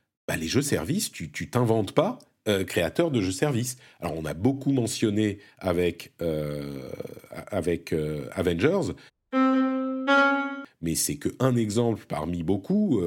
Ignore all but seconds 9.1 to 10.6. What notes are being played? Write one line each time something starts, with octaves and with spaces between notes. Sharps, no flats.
C4
C#4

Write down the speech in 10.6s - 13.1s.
mais c'est que un exemple parmi beaucoup.